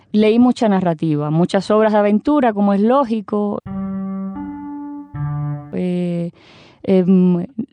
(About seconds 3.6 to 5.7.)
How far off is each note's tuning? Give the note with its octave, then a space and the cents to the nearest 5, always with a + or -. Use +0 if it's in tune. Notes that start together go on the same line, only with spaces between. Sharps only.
G3 -30
D4 -25
D3 -5